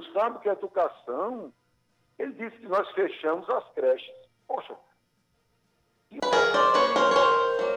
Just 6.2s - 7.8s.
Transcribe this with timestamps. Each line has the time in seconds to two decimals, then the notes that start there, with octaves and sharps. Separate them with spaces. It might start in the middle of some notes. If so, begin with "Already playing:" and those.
6.22 B4
6.32 D#3 G#4 A#4
6.54 C5 D5
6.74 F#3 A#3 B4 C#5
6.96 A#4 C5
7.11 C#5
7.16 D#3 A#4 C5
7.59 F#3 A#3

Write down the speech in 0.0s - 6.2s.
sabe o que é educação. Ele disse que nós fechamos as creches. Poxa, e